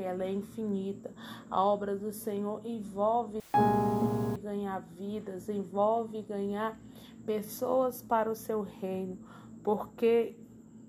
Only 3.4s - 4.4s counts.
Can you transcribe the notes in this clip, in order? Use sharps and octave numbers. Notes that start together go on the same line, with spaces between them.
C2 A#2 G#3 G#5
C2 A#2 G#3